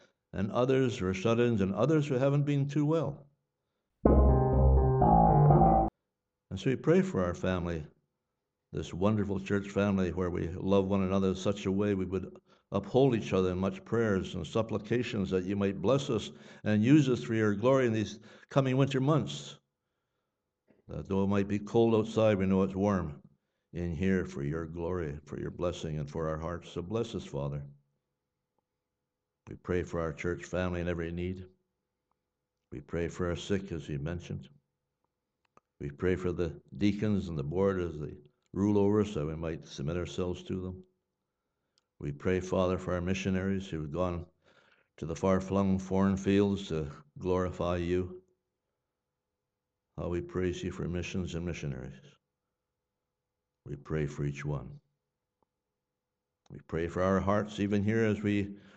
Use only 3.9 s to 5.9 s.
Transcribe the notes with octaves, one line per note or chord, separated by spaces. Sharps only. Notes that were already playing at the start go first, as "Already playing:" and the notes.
C2 G#3
C3
C2
C3
A1
G2 D3
A1 F3
E3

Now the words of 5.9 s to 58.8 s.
And so we pray for our family, this wonderful church family where we love one another in such a way we would uphold each other in much prayers and supplications that you might bless us and use us for your glory in these coming winter months that though it might be cold outside, we know it's warm in here for your glory, for your blessing, and for our hearts. So bless us, Father. We pray for our church family in every need. We pray for our sick, as you mentioned. We pray for the deacons and the board as they rule over us that we might submit ourselves to them. We pray, Father, for our missionaries who have gone to the far flung foreign fields to glorify you. How we praise you for missions and missionaries. We pray for each one. We pray for our hearts, even here as we